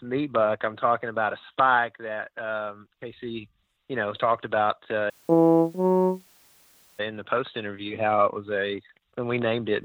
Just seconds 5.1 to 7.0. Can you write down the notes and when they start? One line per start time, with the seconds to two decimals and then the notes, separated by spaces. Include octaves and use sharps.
5.29 E3
5.77 F#3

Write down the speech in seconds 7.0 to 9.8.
in the post interview how it was a and we named it